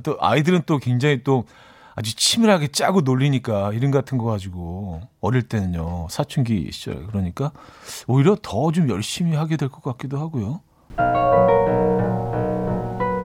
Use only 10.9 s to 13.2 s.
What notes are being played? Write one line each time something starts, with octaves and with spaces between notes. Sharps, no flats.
B1 F5
C#5
A#2 F#3 B4
A#4
B1
A#2 F#3
B1
A#2 F#3
B4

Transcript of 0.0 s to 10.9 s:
또 아이들은 또 굉장히 또 아주 치밀하게 짜고 놀리니까 이름 같은 거 가지고 어릴 때는요 사춘기 시절 그러니까 오히려 더 좀 열심히 하게 될 것 같기도 하고요.